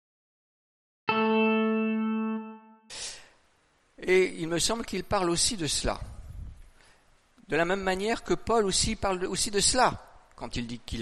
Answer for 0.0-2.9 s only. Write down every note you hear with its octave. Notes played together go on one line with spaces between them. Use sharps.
A3 A4